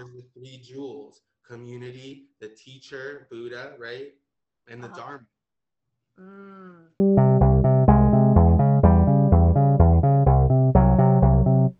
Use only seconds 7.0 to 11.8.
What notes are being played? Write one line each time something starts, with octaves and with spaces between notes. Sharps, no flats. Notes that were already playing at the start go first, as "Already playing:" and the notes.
Already playing: G3
C3
C2
C3
C2 G#3
C3
E2
C#3
E2 G3
C#3
E2
C#3
E2
C#3
C2
C3
C2 F#3
C3
C2
C3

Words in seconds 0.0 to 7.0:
there's the three jewels community the teacher buddha right and the Uh-huh. dharma Mm.